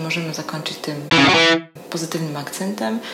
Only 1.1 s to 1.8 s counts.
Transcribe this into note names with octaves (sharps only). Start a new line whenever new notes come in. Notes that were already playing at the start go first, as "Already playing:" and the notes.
E3
C#3
D#3
F#3
E3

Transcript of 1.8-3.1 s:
pozytywnym akcentem.